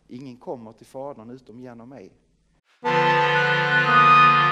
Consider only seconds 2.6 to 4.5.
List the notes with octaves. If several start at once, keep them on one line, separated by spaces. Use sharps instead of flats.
D3 F3 B3 F4 A5
F#6
A#3 D#6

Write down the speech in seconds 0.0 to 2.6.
Ingen kommer till Fadern utom genom mig.